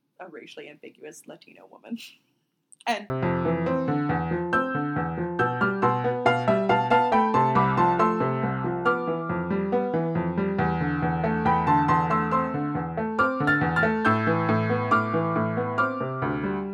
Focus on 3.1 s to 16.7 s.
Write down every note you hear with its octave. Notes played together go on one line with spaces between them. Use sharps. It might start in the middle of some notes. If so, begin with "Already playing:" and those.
Already playing: C3
F2
E3
C4
D3
E2
F3
C4 E6 G6
D3
E2
F3
B2 E6 G6
G3 D6 F6
B2 C6 E6
B3
B2 F5
G3 E5
B2 F5 A5
B3 F5 A5
A3 G5 B5
C3 A5 C6
C2 B5 D6
F3 A5 C6
A3 C6 E6
C3
C2
F3
B3 D6 F6
E3
F2
G3
B3
E3
F2
G3
E2
D3
E2
A3
E2 G5 B5
D3 A5 C6
E2 A5 C6
A3 C6 E6
C4 C6 E6
D3
E2
A3
C4 D6 F6
D3
F6 A6
E2
F6 A6
A3
A2 E6 G6
E3
A2
B3
A2 D6 F6
E3
A2
B3
C4 D6 F6
C3
D2
G3